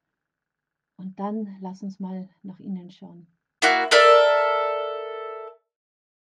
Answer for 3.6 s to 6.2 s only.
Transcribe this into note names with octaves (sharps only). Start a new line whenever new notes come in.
A#3 E4 F#4
A4 A#4 D5 E5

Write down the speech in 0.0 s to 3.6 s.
Und dann lass uns mal nach innen schauen.